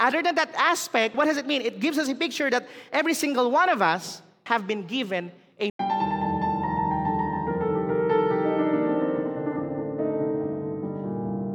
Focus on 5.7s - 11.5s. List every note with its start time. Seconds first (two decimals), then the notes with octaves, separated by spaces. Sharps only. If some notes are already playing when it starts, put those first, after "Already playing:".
5.79 G3 G5
5.90 A5
6.00 D#2 A5
6.11 A5
6.21 F1 A5
6.41 F1 A5
6.63 D#2 A#5
6.77 A5
6.84 G3
6.91 G5
7.05 D3 A5
7.19 A#5
7.26 G3
7.33 A5
7.47 F2 A#4
7.61 A4
7.68 D#3
7.75 G4
7.88 D#3 A#4
8.09 D#3 A4
8.30 D#3 G4
8.45 D#4
8.52 D#3
8.59 D4
8.73 A#3 D4
8.87 C4
8.94 A#3
9.01 C4
9.15 D3 C4
9.25 C4
9.36 D3 D4
9.46 D4
9.52 C4
9.56 A1 D4
9.78 A3 D4
9.98 A3 D#4
10.20 D3
10.41 G2
10.61 D3
10.83 G3
11.03 A#2
11.25 C2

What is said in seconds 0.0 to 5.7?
Other than that aspect, what does it mean? It gives us a picture that every single one of us have been given a